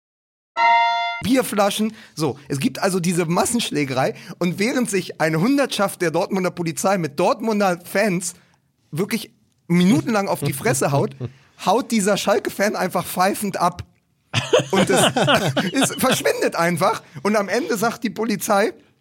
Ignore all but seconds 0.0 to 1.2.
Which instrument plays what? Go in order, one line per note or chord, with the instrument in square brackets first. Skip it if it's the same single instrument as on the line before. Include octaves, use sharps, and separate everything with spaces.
[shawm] F5 [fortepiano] A#5